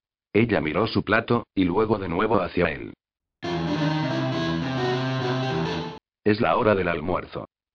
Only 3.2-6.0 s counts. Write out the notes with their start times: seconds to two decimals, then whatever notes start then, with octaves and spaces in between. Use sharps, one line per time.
3.44 E2 F4
3.67 D4
3.73 D#3
3.78 D4
3.88 D#4
4.03 C3
4.11 E4
4.32 E2 E4
4.62 C3
4.77 F#4
4.91 C3
5.21 C3 F#4
5.43 G4
5.50 E2
5.65 A4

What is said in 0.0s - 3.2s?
Ella miró su plato, y luego de nuevo hacia él.